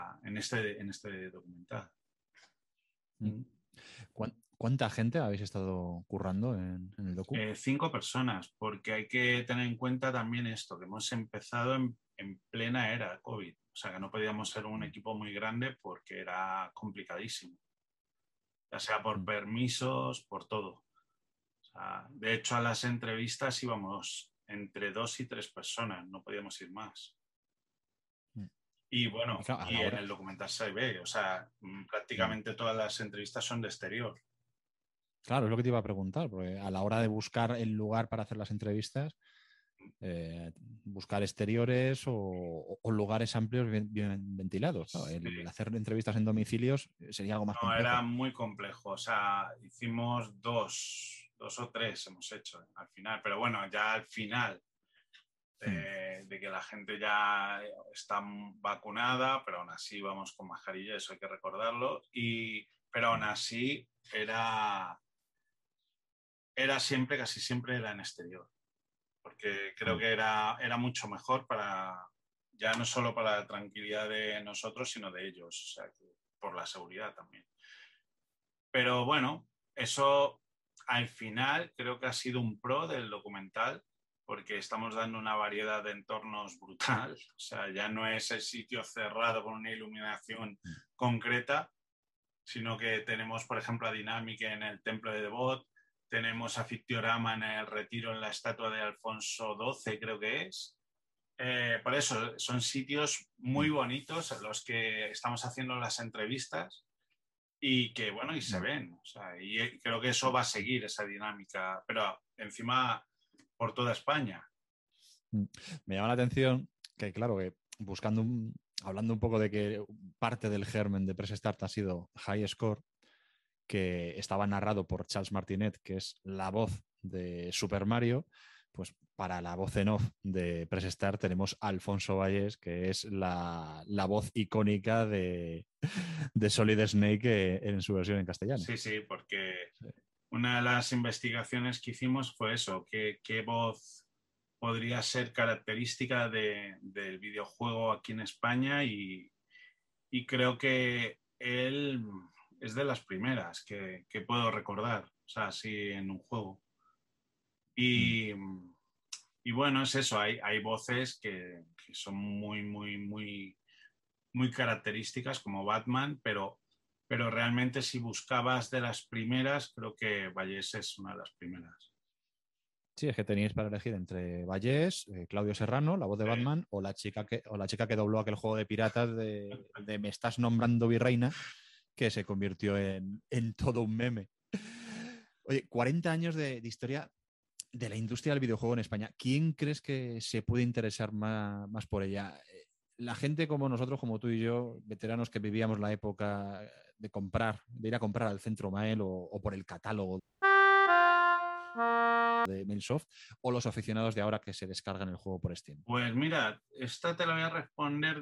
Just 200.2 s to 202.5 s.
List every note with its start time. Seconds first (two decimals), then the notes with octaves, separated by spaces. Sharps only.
200.43 G4
200.88 F4
201.77 A#3